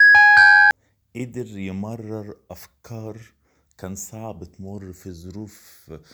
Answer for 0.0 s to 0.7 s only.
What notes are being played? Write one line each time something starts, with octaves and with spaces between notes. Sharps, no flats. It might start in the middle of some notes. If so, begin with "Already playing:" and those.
Already playing: G#6
G#5
G6